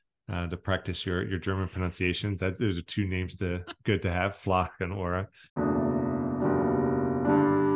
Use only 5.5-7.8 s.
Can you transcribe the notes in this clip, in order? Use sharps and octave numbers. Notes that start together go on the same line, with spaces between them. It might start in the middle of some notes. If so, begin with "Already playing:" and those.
F#1 E2 B2 A3 D4
F#1 E2 B2 G3 D4
G2 D3 G3 D4